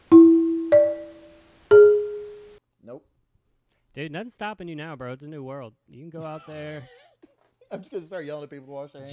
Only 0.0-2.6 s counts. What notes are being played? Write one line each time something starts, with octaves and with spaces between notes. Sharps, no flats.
E4
D5
G#4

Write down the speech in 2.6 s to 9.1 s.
Nope. Dude, nothing's stopping you now, bro. It's a new world. You can go out there. I'm just gonna start yelling at people to wash their hands.